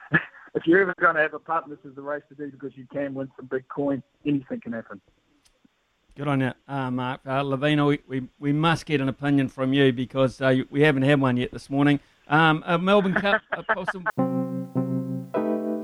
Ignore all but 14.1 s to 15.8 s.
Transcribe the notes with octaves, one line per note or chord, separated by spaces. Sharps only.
C3 F#3 C4
C3 F#3 C4
A3 D#4 G4 B4 E5